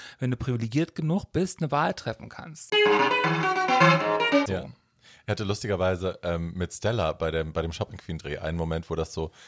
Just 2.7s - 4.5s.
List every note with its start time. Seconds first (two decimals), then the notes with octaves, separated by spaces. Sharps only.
2.72 G#4
2.85 G2
2.99 B2
3.11 B4
3.24 D#3
3.43 F#4
3.56 F#4
3.68 B3
3.80 D#3
4.00 G#2
4.20 A#4
4.32 C#4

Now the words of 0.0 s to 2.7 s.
wenn du privilegiert genug bist, eine Wahl treffen kannst.